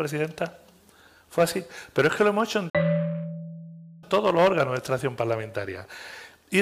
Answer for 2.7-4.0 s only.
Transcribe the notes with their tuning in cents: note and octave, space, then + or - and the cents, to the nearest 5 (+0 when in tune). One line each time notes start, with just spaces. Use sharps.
E3 +0 D5 -5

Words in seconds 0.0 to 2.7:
Presidenta? Fue así. Pero es que lo hemos hecho en